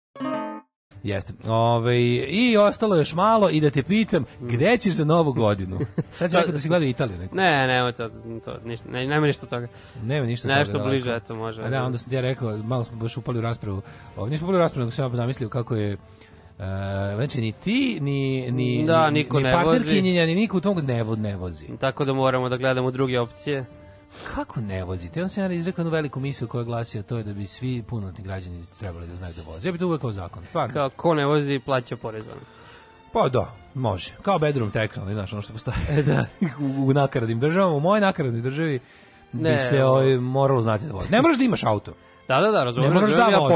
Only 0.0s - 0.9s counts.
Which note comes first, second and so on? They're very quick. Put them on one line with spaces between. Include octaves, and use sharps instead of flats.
C#5 C4 D#4 D#5 A3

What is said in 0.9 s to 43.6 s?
Jeste. Ove, I ostalo još malo i da te pitam, gde ćeš za novu godinu? Sad rekao da si gledao Italiju. Neko. Ne, ne, to, to ništa, ne, nema ništa toga. Nema ništa. Nešto toga bliže, daleko. eto, može. A da, onda sam ti ja rekao, malo smo baš upali u raspravu. Ovo, nismo upali u raspravu, nego sam ja zamislio kako je Uh, znači ni ti ni ni Da, ni, niko ni ne partnerkinjenja, ni niko u tom ne, ne vozi. Tako da moramo da gledamo druge opcije. Kako ne vozi? Te on sam ja izrekao jednu veliku misiju koja glasi, a to je da bi svi punoletni građani trebali da znaju da voze. Ja bi to uvek kao zakon, stvarno. Kao ko ne vozi, plaća porez. Pa da, može. Kao bedroom techno, znaš ono što postoje da, u, u nakaradnim državama. U mojoj nakaradnoj državi bi Ne, se ono- ovaj, moralo znati da vozi. Ne moraš da imaš auto, Da, da, da, razumem, Ne moraš razumem da ja voziš.